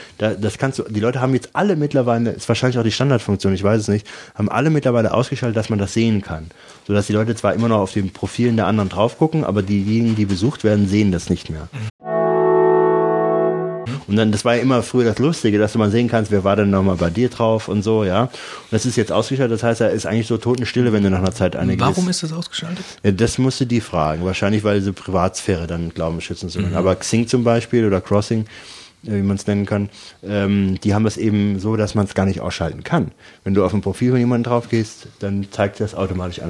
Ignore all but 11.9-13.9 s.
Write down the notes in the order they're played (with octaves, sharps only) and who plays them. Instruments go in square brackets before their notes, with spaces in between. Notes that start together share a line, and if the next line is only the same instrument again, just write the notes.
[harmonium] E3 A3 F#4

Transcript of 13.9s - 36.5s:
Und dann, das war ja immer früher das Lustige, dass du mal sehen kannst, wer war denn nochmal bei dir drauf und so, ja. Und das ist jetzt ausgeschaltet, das heißt, er ist eigentlich so Totenstille, wenn du nach einer Zeit eine Warum ist das ausgeschaltet? ja, das musst du die fragen. Wahrscheinlich, weil sie Privatsphäre dann glauben, schützen zu können. Aber Xing zum Beispiel oder Crossing, wie man es nennen kann, ähm, die haben das eben so, dass man es gar nicht ausschalten kann. Wenn du auf ein Profil von jemandem drauf gehst, dann zeigt das automatisch an.